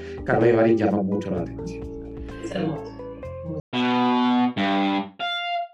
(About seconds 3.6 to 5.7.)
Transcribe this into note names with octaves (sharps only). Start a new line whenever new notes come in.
B2
G2
F5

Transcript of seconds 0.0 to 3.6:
Carlos Vivari llama mucho la atención. Es hermoso.